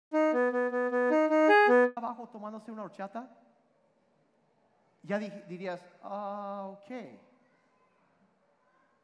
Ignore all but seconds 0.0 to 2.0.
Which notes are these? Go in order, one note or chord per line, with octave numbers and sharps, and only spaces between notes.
D#4
B3
B3
B3
B3
D#4
D#4
G#4
B3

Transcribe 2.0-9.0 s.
abajo tomándose una horchata, ya dirías, ah, ok.